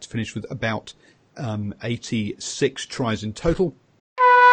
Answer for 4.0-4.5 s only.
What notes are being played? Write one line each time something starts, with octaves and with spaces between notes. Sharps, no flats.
B4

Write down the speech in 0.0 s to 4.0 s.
to finish with about um, 86 tries in total,